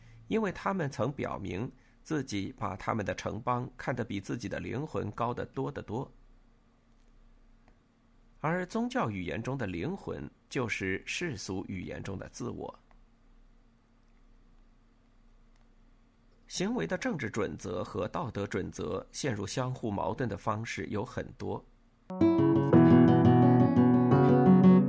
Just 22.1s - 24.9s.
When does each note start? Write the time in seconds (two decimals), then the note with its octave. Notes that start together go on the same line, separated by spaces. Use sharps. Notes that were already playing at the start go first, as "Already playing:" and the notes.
Already playing: F#3
22.21 E4
22.38 C#3
22.55 C#3
22.73 B2 E3
22.90 B2
23.08 B2
23.25 B2
23.42 C#4
23.60 C#4
23.76 B2
23.94 C#4
24.11 C#3 F#4
24.28 B3
24.46 F#3
24.63 F#3